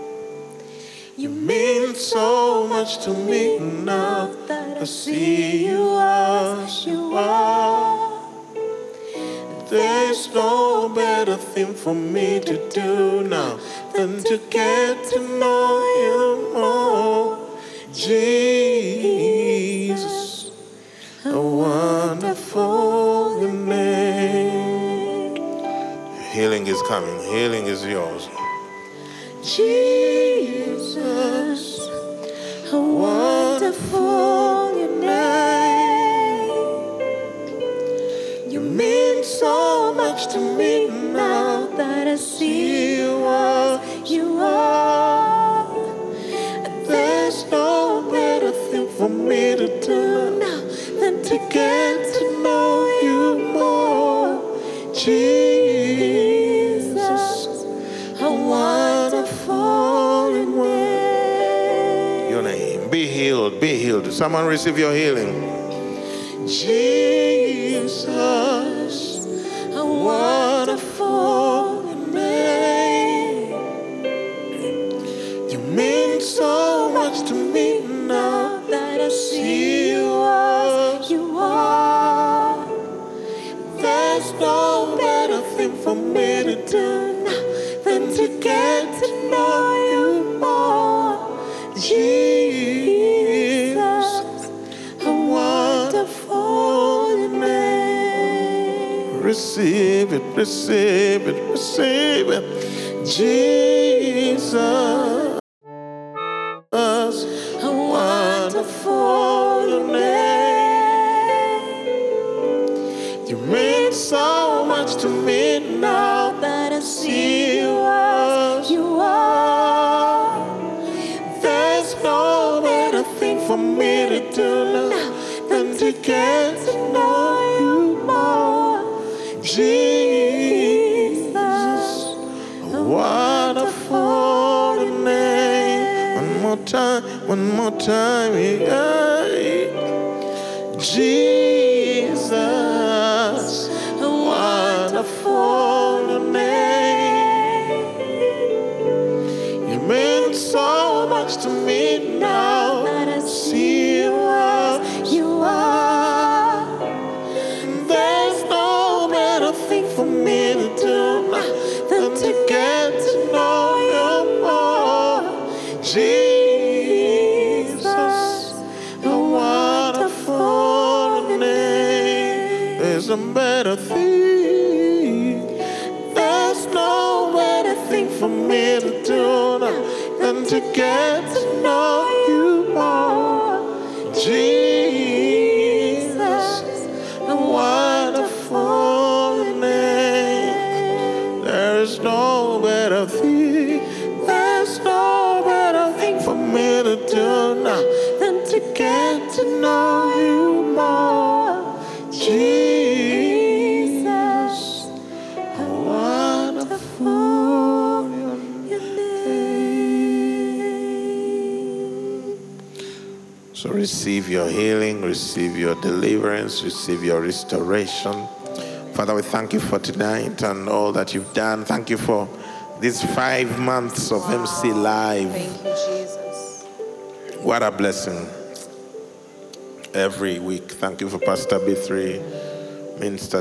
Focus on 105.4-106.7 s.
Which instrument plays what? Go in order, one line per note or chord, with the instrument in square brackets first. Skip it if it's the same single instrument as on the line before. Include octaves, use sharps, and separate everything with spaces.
[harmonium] D3 A4
[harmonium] E3 C#5 [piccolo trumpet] A4 [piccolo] D#6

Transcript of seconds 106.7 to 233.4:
how wonderful your name. You mean so much to me now that I see you as you are. There's no better thing for me to do now than to get to know you more. Jesus, time, one more time. Yeah. Jesus, a wonderful name. You mean so much to me now that I see you as you are. There's no better thing for me to do than to get to know There's better thing. There's no better thing for me to do now than to get to know you more. Jesus, a wonderful name. There is no better thing. There's no better thing for me to do now than to get to know receive your healing, receive your deliverance, receive your restoration. Father, we thank you for tonight and all that you've done. Thank you for these five months of MC Live. Thank you, Jesus. What a blessing. Every week. Thank you for Pastor B3, Minister